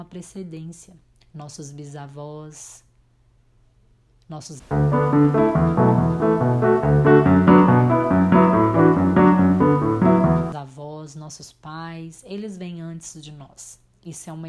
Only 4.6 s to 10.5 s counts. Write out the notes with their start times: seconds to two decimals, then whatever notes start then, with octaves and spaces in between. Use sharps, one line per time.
4.71 D2
4.92 D3 B3 D4
5.13 D3
5.34 A3 E4
5.55 E2
5.77 B2 F#3 A3 E4
5.98 E2
6.20 E3 A3
6.41 B2
6.62 A3 F#4
6.83 D2
7.05 D3 A3 F#4
7.26 F#2
7.47 F#3 B3 D4
7.68 B2
7.90 B3 E4
8.10 F#2
8.32 F#3 B3 E4
8.53 A2
8.74 E3 D4 F#4
8.96 F#2
9.16 F#3 D4 F#4
9.39 F#2
9.60 D3 B3
9.81 A2
10.02 F#3 B3 E4
10.24 E2